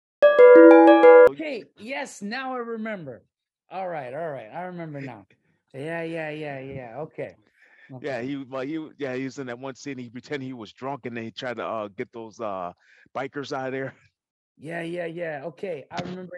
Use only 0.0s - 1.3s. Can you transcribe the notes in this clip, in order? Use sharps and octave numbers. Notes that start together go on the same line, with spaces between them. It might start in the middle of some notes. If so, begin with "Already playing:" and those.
D5
B4
E4
G#5
D5
B4